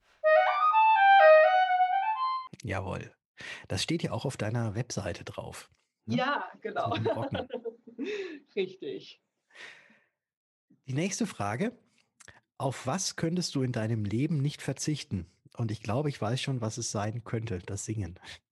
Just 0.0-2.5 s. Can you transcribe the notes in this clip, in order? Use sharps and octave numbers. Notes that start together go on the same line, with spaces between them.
D#5
F#5
D6
D#6
A5
G5
D#5
F#5
F#5
F#5
G5
A5
C6